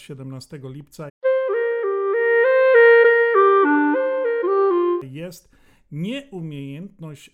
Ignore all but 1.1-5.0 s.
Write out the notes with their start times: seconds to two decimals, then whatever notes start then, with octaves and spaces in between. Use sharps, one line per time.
1.24 C5
1.49 G4
1.54 A#4
1.84 G4
2.14 A#4
2.44 C5
2.75 A#4
3.04 A#4
3.35 G4
3.65 D4
3.95 C5
4.25 A#4
4.43 F4
4.48 G4
4.71 F4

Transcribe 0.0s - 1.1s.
17 lipca